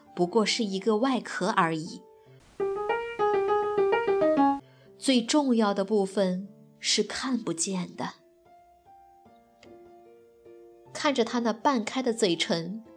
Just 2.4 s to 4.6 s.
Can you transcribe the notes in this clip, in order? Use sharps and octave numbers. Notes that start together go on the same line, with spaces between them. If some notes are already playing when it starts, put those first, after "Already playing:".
G4
G#4
A#4
G#4
G4
G#4
G#4
G4
A#4
G4
D#4
C#4